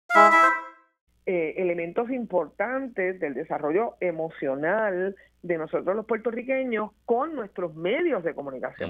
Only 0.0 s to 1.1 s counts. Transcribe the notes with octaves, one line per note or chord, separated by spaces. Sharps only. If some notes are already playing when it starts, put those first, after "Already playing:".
F5
G#3 E4 E5
E4 E5
C5